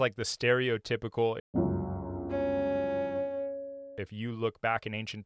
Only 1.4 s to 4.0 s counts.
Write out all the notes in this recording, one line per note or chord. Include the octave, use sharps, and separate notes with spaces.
G1 C#2 F#2
C#4